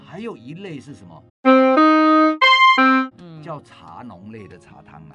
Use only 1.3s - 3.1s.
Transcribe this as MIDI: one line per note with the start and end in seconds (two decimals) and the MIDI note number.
1.45 1.76 60
1.77 2.29 63
2.42 2.75 84
2.78 3.00 60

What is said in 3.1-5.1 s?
嗯，叫茶农类的茶汤啊。